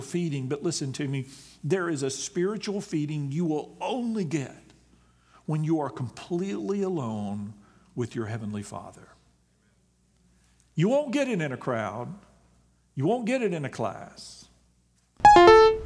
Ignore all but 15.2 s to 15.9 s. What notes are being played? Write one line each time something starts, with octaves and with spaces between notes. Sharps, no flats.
G#5
F4
A4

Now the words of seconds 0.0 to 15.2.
feeding. But listen to me there is a spiritual feeding you will only get when you are completely alone with your Heavenly Father. You won't get it in a crowd, you won't get it in a class